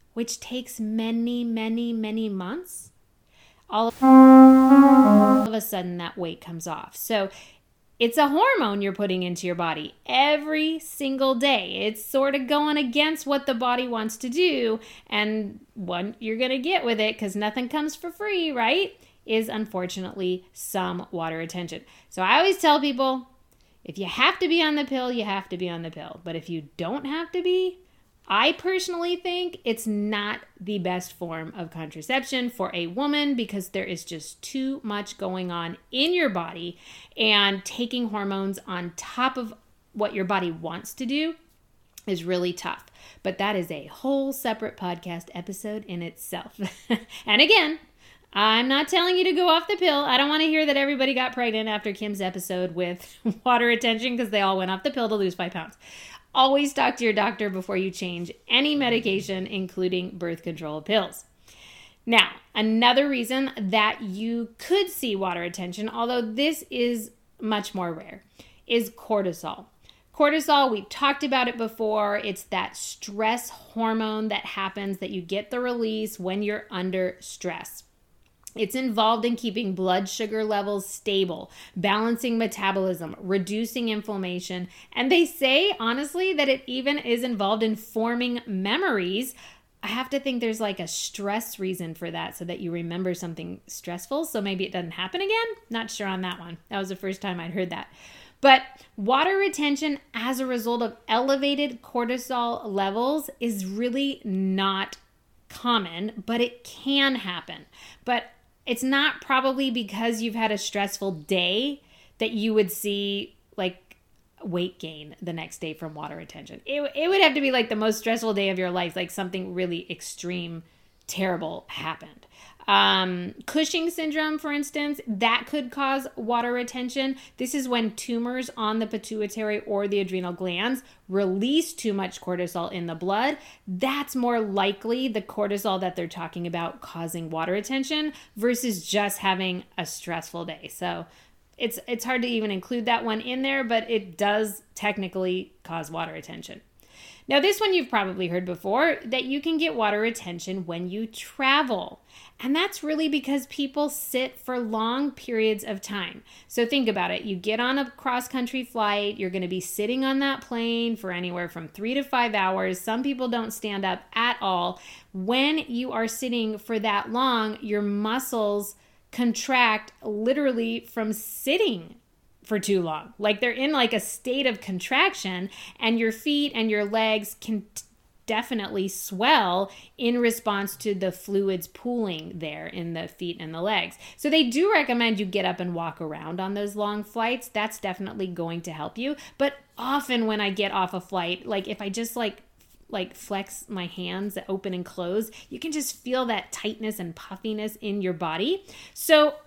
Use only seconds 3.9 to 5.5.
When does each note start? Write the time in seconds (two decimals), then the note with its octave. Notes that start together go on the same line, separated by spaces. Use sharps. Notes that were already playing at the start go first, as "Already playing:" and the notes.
4.02 C4
4.69 C#4
4.87 C4
5.04 G#3
5.19 C4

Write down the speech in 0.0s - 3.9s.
which takes many, many, many months, all